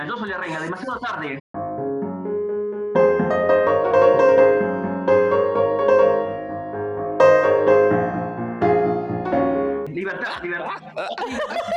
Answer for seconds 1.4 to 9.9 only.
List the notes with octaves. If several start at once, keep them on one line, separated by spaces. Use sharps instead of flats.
G#1
C#3
F#2
G#3
G#3
G#3
F2 G#4 C5
F2
D#5
G#3
C5 D#5
G#1 A#4 C#5
F#4 A#4
G#1 C5
A#4 C#5
C#3
C5
A#4
G#1 G#4 C5
F#2
F#2
G#2 G#4 C5
G#2 A#4 C#5
G#1 A#4 C#5
G#3 C#5
C5
G#1 A#4 C#5
G#1
G#1
G#2
G#1
D#3 C5 D#5
G#2 A#4 C#5
G#1 G#4 C5
A#1
A#1
A#2
A#1 F4 G#4
A#1
A#1
F#4
D#2 C#4 F4
G#3